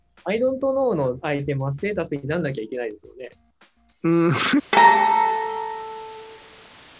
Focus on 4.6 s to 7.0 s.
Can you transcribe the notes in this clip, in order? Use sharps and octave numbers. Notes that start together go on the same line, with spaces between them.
A4 A#5